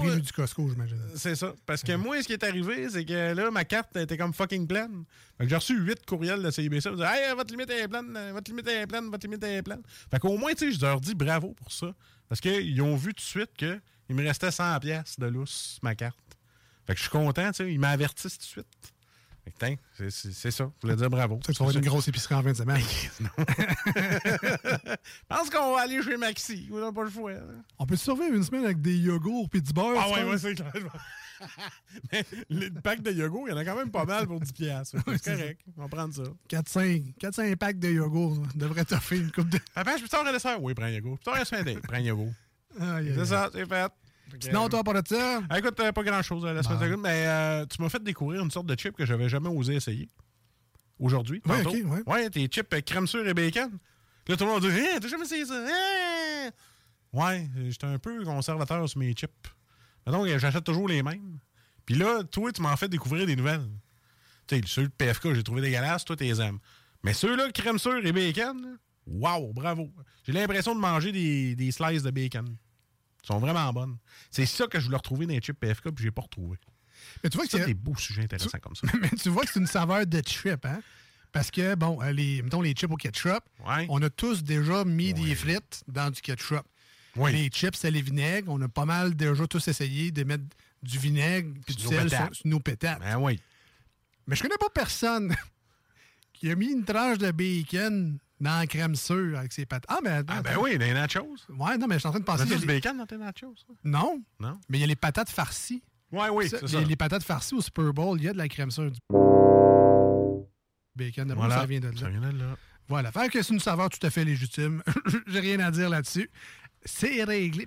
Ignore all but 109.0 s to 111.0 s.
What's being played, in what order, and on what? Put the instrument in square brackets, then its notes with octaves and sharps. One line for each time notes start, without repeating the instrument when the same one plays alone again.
[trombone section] C2 G2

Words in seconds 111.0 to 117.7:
bacon. Voilà. Ça vient de là. Ça vient de là. Voilà. Fait que c'est une saveur tout à fait légitime. J'ai rien à dire là-dessus. C'est réglé.